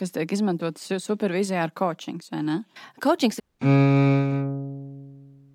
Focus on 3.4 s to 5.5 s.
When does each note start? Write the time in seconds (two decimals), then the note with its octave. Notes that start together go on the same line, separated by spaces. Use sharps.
3.63 C#3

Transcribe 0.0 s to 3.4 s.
kas tiek izmantotas supervīzijā, ir coaching. Coachings